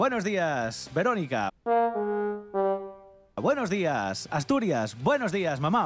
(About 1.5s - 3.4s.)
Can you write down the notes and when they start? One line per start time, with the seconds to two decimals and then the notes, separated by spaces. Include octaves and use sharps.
1.66 A#3
1.95 G#3
2.54 G3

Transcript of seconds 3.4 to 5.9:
Buenos días, Asturias. Buenos días, mamá.